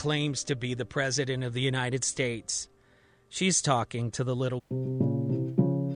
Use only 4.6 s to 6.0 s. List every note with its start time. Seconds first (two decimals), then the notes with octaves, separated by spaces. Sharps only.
4.71 C3
4.85 C3
5.00 A#2 C#3
5.29 C3 E3
5.58 C#3 F3